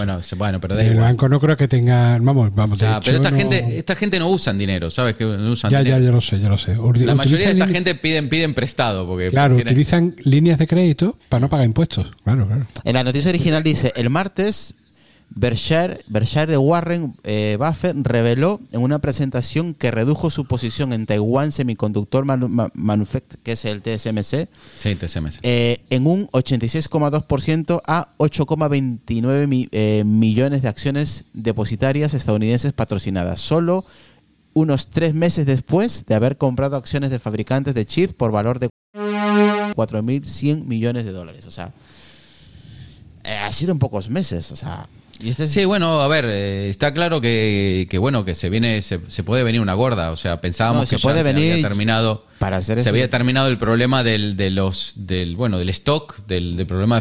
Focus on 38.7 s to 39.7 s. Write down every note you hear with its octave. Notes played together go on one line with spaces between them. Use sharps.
G#3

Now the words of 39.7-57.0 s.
4.100 millones de dólares. O sea, ha sido en pocos meses. O sea, y este es- Sí, bueno, a ver, eh, está claro que, que, bueno, que se viene, se, se puede venir una gorda. O sea, pensábamos No, que se puede ya se había terminado. para hacer se eso. había terminado el problema del, de los, del, bueno, del stock, del, del problema de